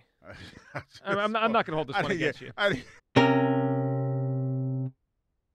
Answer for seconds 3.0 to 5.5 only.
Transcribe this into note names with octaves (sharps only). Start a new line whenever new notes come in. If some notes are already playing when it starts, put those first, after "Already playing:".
C3 C#4 A#4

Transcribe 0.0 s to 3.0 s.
I just I'm- I'm not- not gonna hold this I one against you. I,